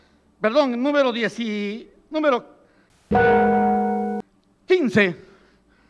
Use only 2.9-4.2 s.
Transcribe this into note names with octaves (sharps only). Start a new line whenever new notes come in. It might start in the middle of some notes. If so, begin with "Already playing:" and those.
G#3 A#4 B4 F#5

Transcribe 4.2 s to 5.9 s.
15,